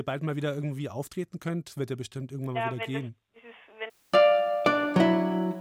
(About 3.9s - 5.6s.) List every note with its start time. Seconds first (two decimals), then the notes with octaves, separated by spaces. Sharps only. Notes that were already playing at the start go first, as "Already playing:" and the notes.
4.13 D5 F5
4.66 D4 D5
4.96 F#3 E4